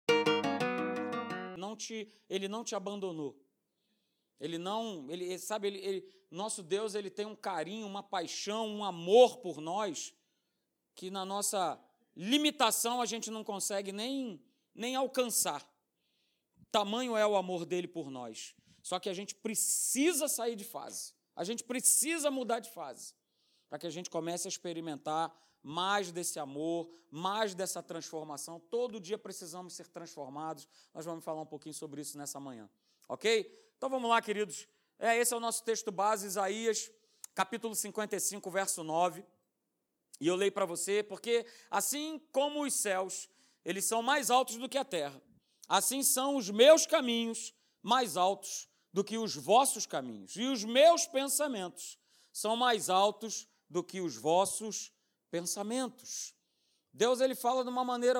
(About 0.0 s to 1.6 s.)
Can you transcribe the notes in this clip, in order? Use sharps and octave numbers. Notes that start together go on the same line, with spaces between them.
G#2 A#4
G#2 A#4
A#3 C#4
F#3 B3
G#2
G#2
A#3
F#3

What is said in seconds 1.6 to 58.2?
não te, ele não te abandonou. Ele não, ele sabe, ele, ele, nosso Deus ele tem um carinho, uma paixão, um amor por nós que na nossa limitação a gente não consegue nem, nem alcançar. Tamanho é o amor dele por nós. Só que a gente precisa sair de fase. A gente precisa mudar de fase para que a gente comece a experimentar mais desse amor, mais dessa transformação. Todo dia precisamos ser transformados. Nós vamos falar um pouquinho sobre isso nessa manhã. Ok? Então vamos lá, queridos. É, esse é o nosso texto base, Isaías, capítulo 55, verso 9. E eu leio para você, porque assim como os céus, eles são mais altos do que a terra, assim são os meus caminhos mais altos do que os vossos caminhos, e os meus pensamentos são mais altos do que os vossos pensamentos. Deus ele fala de uma maneira